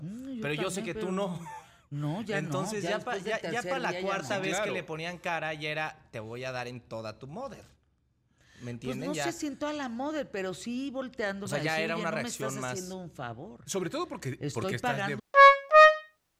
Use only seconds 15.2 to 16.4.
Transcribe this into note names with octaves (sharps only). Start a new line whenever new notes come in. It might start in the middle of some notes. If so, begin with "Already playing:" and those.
C#5
D#5